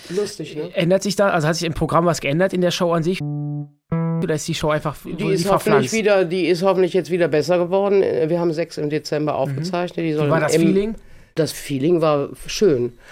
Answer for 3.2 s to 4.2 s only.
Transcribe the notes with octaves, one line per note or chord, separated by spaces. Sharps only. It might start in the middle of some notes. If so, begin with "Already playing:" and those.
Already playing: D3
E3